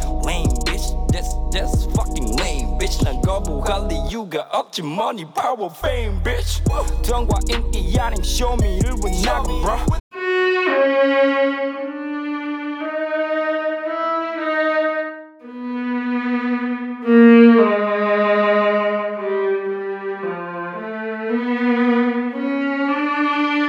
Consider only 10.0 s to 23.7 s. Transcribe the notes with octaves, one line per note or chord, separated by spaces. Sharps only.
F#4
C#4
D4
D#4
E4
D#4
B3
A#3
G#3
G3
G3
F3
A3
B3
C#4
D4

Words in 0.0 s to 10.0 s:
lame bitch that's that's fucking lame bitch 난 거부할 이유가 없지 money power fame bitch 돈과 인기 아닌 쇼미를 왜 나가 bro